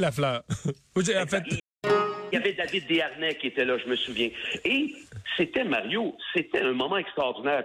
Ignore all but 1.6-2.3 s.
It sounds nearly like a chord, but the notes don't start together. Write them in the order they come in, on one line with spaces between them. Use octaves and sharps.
G#3 F#3 G#4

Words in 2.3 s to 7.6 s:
y avait David Desharnais qui était là, je me souviens. Et c'était, Mario, c'était un moment extraordinaire.